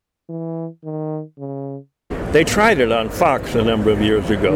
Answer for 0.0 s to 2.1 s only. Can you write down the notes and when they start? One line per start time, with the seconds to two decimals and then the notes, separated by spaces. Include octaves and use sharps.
0.29 E3
0.84 D#3
1.39 C#3